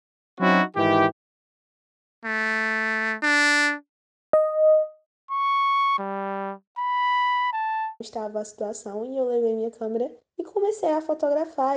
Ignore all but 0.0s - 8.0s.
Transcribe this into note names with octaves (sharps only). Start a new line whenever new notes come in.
F#3 C4 C#4 D#4 E4 F#4
G#2 D#3 E3 E4 G4
A3
D4
D#5
C#6
G3
B5
A5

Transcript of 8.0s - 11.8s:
estava a situação e eu levei minha câmera e comecei a fotografar